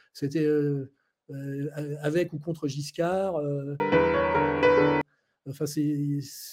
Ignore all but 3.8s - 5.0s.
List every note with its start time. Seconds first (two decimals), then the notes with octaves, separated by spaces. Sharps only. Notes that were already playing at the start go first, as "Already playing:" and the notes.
Already playing: D3 G3 A#4 B4
3.92 E2 B4
4.14 C#5
4.34 D3 A#4
4.63 B4
4.77 D3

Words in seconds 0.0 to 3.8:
c'était euh, avec ou contre Giscard.